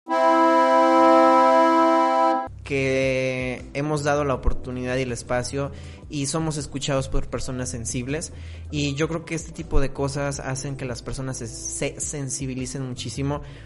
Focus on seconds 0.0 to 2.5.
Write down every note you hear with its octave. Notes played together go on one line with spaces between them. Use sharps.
C4 E4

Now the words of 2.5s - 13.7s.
que hemos dado la oportunidad y el espacio y somos escuchados por personas sensibles y yo creo que este tipo de cosas hacen que las personas se sensibilicen muchísimo.